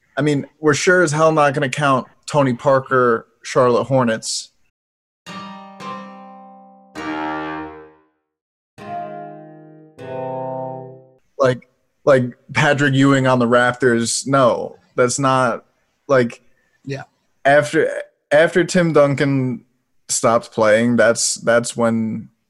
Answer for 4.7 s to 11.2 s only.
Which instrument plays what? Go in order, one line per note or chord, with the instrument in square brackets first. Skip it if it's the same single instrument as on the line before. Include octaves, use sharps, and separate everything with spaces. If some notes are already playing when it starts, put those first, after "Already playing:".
[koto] G3 D#5 A#5
G3 C4
[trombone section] D#2 [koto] D#4 A#4
[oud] D#3 G#3 F4
[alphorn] C3 [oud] E3 G#3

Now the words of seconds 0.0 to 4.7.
I mean, we're sure as hell not gonna count Tony Parker, Charlotte Hornets,